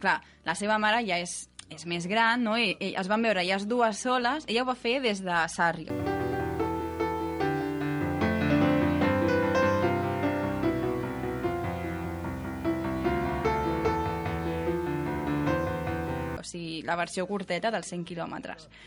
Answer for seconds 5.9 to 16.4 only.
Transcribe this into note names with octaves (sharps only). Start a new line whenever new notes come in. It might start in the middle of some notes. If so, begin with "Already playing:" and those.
Already playing: G2 B2 D4
E2
G4
B2
G4
E2
E3 A4
E3
E3 A4
E3
D3 G4
D3
D3
F2
F2 A3
D3
D4
F2 C4
F2
G2 C4
E3
B4
G2
C5
G2
C3 F4
C3
C3 D4
C2
B2 E4
B2
C2
B2
F2 F4
F2
E3
F2
C2
C2
C2 E4
C2
D2 F4
D2
D2 A4
E3
E2 A4
E2
E2
E3
F3
D3
D2
D3
E2 C5
E2
E2
C3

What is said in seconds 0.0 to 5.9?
Clar, la seva mare ja és és més gran, no? I, i es van veure elles dues soles, ella ho va fer des de Sarri,